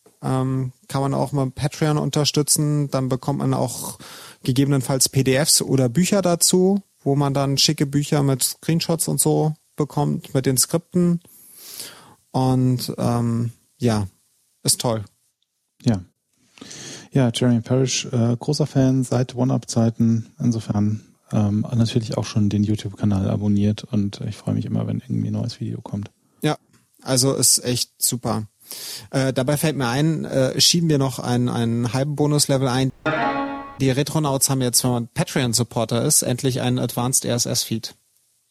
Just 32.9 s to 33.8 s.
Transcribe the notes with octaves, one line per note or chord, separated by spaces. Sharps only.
D#3
E3
A#3
C#4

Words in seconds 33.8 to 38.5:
Die Retronauts haben jetzt, wenn man Patreon-Supporter ist, endlich einen Advanced RSS-Feed.